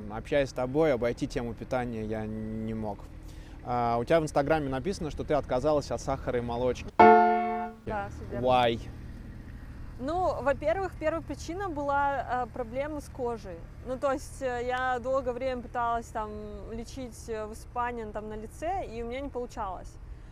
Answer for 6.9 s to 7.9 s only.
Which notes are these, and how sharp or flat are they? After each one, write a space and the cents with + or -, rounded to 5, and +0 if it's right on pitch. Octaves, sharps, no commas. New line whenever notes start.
A3 +15 F4 +30 A4 -5